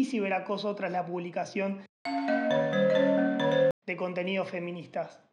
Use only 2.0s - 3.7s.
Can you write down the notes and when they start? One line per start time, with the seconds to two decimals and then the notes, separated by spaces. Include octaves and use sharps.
2.05 C#4 F5
2.18 F5
2.28 A#3 D#5
2.50 D#3 C#5
2.73 G3 C5
2.90 D#5
2.95 C#4 C#5
3.18 A#3
3.40 D#3 C#5
3.52 C5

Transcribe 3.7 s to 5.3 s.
de contenidos feministas.